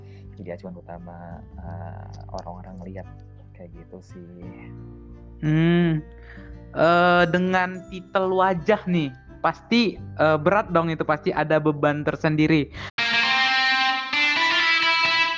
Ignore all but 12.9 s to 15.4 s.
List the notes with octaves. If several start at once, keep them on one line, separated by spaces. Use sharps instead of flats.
A#3
A#3
C4
D4
E4
F4
E4
E4
E4